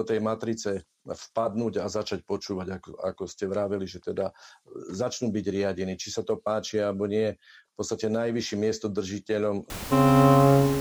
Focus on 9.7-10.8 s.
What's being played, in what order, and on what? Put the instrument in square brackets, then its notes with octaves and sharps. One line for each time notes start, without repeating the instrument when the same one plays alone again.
[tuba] C#3 [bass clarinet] C4